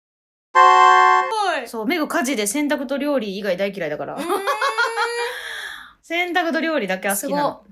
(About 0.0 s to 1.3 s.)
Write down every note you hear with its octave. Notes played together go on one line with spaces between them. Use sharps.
F#4 C5 A5 C6